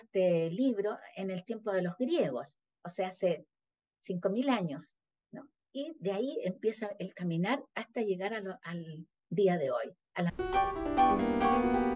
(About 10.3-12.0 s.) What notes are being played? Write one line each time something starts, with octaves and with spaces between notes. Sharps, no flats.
F#4
G4 D5 G5 C#6
G4
E4
D4
B3 D5 G5 C#6
G3
A#3
A#3 G4 C#5 F#5 C#6
B3
F#4
G4